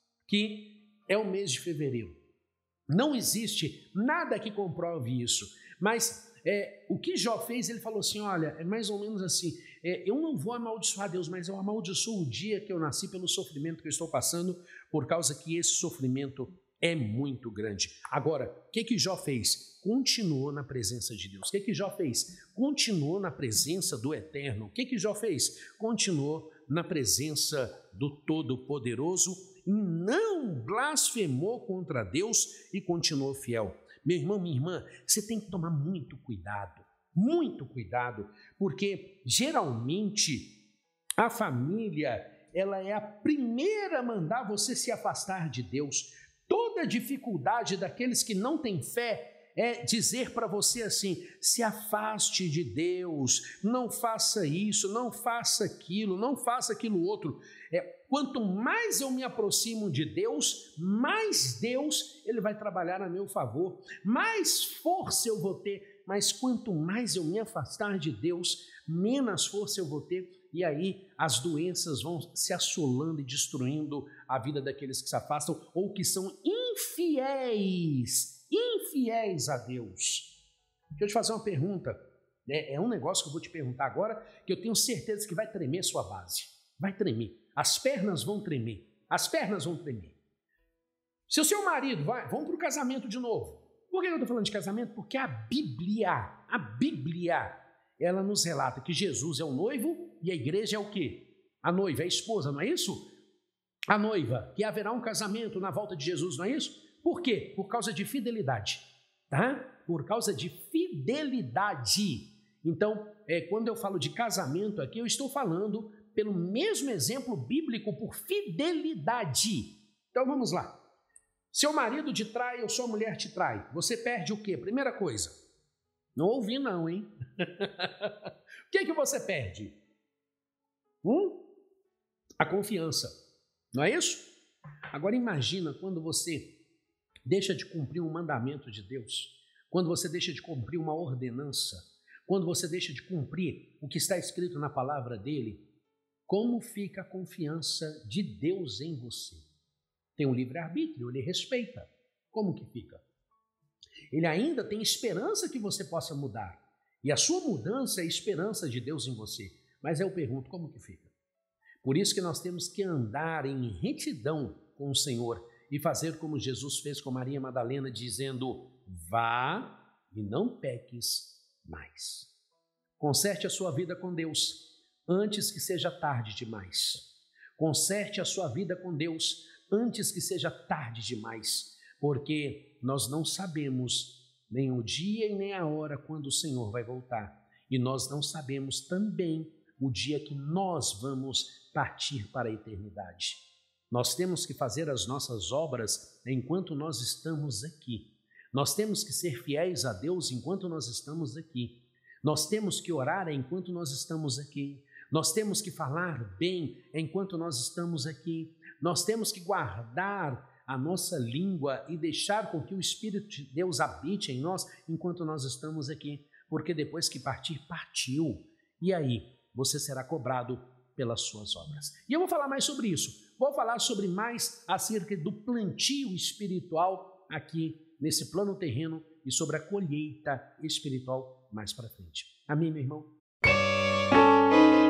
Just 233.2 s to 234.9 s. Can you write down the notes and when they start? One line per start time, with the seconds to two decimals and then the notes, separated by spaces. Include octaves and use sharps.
233.44 G2 C#5 D5 C#7 E7
234.12 C#4 A4
234.50 D#4 B4 C5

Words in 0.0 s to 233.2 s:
que é o mês de fevereiro. Não existe nada que comprove isso, mas é, o que Jó fez, ele falou assim: olha, é mais ou menos assim, é, eu não vou amaldiçoar Deus, mas eu amaldiçoo o dia que eu nasci pelo sofrimento que eu estou passando, por causa que esse sofrimento é muito grande. Agora, o que que Jó fez? Continuou na presença de Deus. O que que Jó fez? Continuou na presença do Eterno. O que que Jó fez? Continuou na presença do Todo-Poderoso e não blasfemou contra Deus e continuou fiel. Meu irmão, minha irmã, você tem que tomar muito cuidado, muito cuidado, porque geralmente a família ela é a primeira a mandar você se afastar de Deus. Toda dificuldade daqueles que não têm fé é dizer para você assim: se afaste de Deus, não faça isso, não faça aquilo, não faça aquilo outro. É, quanto mais eu me aproximo de Deus, mais Deus ele vai trabalhar a meu favor, mais força eu vou ter. Mas quanto mais eu me afastar de Deus, menos força eu vou ter. E aí as doenças vão se assolando e destruindo a vida daqueles que se afastam ou que são infiéis infiéis a Deus. Deixa eu te fazer uma pergunta. É, é um negócio que eu vou te perguntar agora, que eu tenho certeza que vai tremer sua base. Vai tremer. As pernas vão tremer. As pernas vão tremer. Se o seu marido vai, vamos para o casamento de novo. Por que eu estou falando de casamento? Porque a Bíblia, a Bíblia, ela nos relata que Jesus é o noivo e a igreja é o quê? A noiva, é a esposa, não é isso? A noiva, que haverá um casamento na volta de Jesus, não é isso? Por quê? Por causa de fidelidade, tá? Por causa de fidelidade. Então, é, quando eu falo de casamento aqui, eu estou falando pelo mesmo exemplo bíblico por fidelidade. Então vamos lá. Seu marido te trai ou sua mulher te trai, você perde o quê? Primeira coisa, não ouvi não, hein? o que é que você perde? Hum? A confiança, não é isso? Agora imagina quando você deixa de cumprir um mandamento de Deus, quando você deixa de cumprir uma ordenança, quando você deixa de cumprir o que está escrito na palavra dele, como fica a confiança de Deus em você? Tem um livre-arbítrio, ele respeita. Como que fica? Ele ainda tem esperança que você possa mudar. E a sua mudança é a esperança de Deus em você. Mas eu pergunto, como que fica? Por isso que nós temos que andar em retidão com o Senhor e fazer como Jesus fez com Maria Madalena, dizendo: Vá e não peques mais. Conserte a sua vida com Deus antes que seja tarde demais. Conserte a sua vida com Deus antes que seja tarde demais, porque nós não sabemos nem o dia e nem a hora quando o Senhor vai voltar. E nós não sabemos também o dia que nós vamos partir para a eternidade. Nós temos que fazer as nossas obras enquanto nós estamos aqui. Nós temos que ser fiéis a Deus enquanto nós estamos aqui. Nós temos que orar enquanto nós estamos aqui. Nós temos que falar bem enquanto nós estamos aqui. Nós temos que guardar a nossa língua e deixar com que o Espírito de Deus habite em nós enquanto nós estamos aqui, porque depois que partir, partiu. E aí, você será cobrado pelas suas obras. E eu vou falar mais sobre isso. Vou falar sobre mais acerca do plantio espiritual aqui nesse plano terreno e sobre a colheita espiritual mais para frente. Amém, meu irmão?